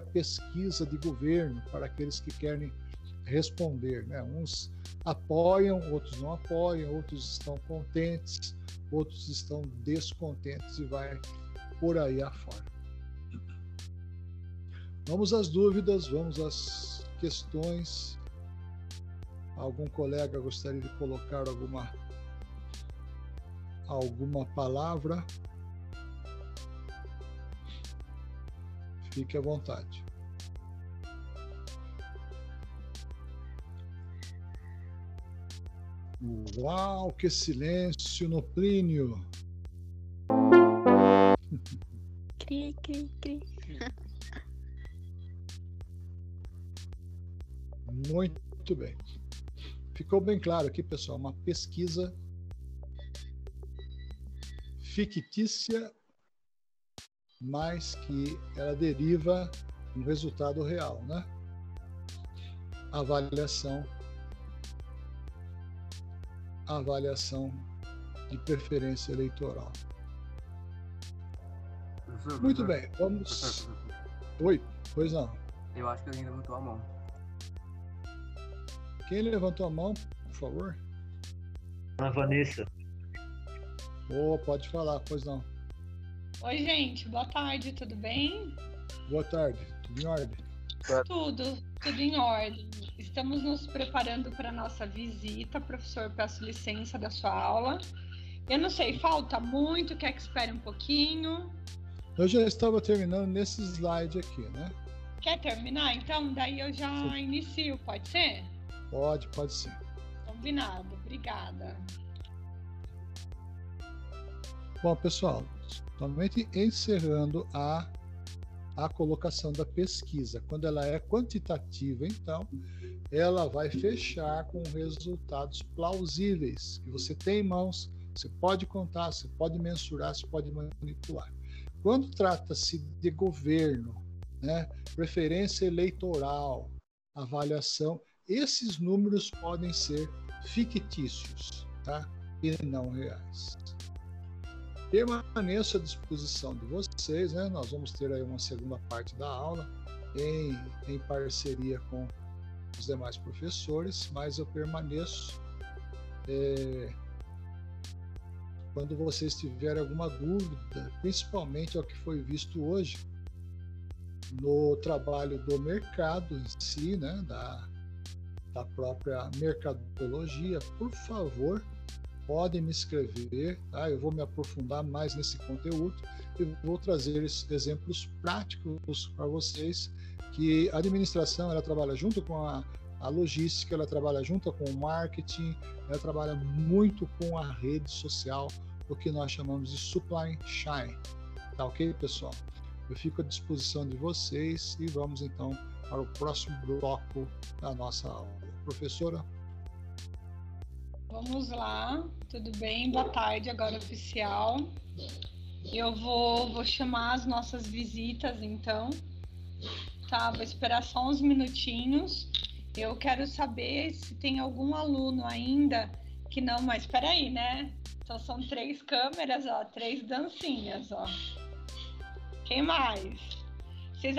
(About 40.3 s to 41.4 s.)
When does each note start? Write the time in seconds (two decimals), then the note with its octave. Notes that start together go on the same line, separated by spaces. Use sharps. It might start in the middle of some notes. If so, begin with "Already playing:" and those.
Already playing: A2 C4
40.52 F4
40.86 G2 B3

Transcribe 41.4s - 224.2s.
Cri, cri, cri. Muito bem. Ficou bem claro aqui, pessoal, uma pesquisa fictícia, mas que ela deriva um resultado real, né? Avaliação, avaliação de preferência eleitoral. Muito bem, vamos. Oi, pois não. Eu acho que alguém levantou a mão. Quem levantou a mão, por favor? A Vanessa. Oh, pode falar, pois não. Oi, gente, boa tarde, tudo bem? Boa tarde, tudo em ordem? Tudo, tudo em ordem. Estamos nos preparando para a nossa visita. Professor, peço licença da sua aula. Eu não sei, falta muito, quer que espere um pouquinho? Eu já estava terminando nesse slide aqui, né? Quer terminar? Então, daí eu já Sim. inicio, pode ser? Pode, pode sim. Combinado, obrigada. Bom, pessoal, somente encerrando a, a colocação da pesquisa. Quando ela é quantitativa, então, ela vai fechar com resultados plausíveis, que você tem em mãos, você pode contar, você pode mensurar, você pode manipular. Quando trata-se de governo, né, preferência eleitoral, avaliação, esses números podem ser fictícios tá? e não reais. Permaneço à disposição de vocês, né? nós vamos ter aí uma segunda parte da aula em, em parceria com os demais professores, mas eu permaneço é, quando vocês tiverem alguma dúvida, principalmente ao que foi visto hoje no trabalho do mercado em si, né, da, da própria mercadologia, por favor, podem me escrever, tá? Eu vou me aprofundar mais nesse conteúdo e vou trazer exemplos práticos para vocês que a administração ela trabalha junto com a, a logística, ela trabalha junto com o marketing, ela trabalha muito com a rede social, o que nós chamamos de supply chain. Tá ok, pessoal? Eu fico à disposição de vocês e vamos então para o próximo bloco da nossa aula. Professora? Vamos lá, tudo bem? Boa tarde, agora oficial. Eu vou, vou chamar as nossas visitas, então. Tá, vou esperar só uns minutinhos. Eu quero saber se tem algum aluno ainda que não, mas espera aí, né? Então são três câmeras, ó, três dancinhas, ó. Quem mais? Vocês